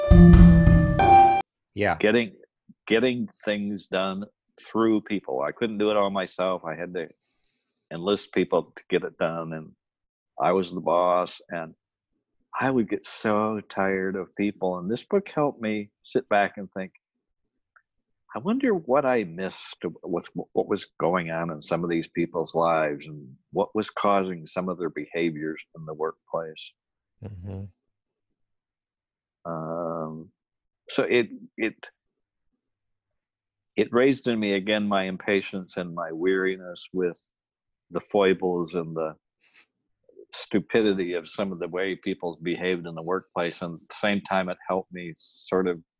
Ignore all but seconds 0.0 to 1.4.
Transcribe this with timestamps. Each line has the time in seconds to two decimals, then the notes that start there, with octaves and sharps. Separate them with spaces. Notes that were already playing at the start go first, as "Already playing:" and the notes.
Already playing: D5
0.11 F3
0.33 E3
0.66 D#3
0.99 G5